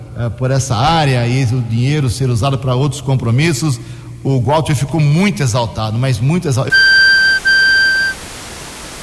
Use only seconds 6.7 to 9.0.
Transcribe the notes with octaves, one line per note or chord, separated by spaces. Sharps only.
G6
G6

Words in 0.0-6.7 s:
uh, por essa área e o dinheiro ser usado para outros compromissos o Walter ficou muito exaltado, mas muito exaltado.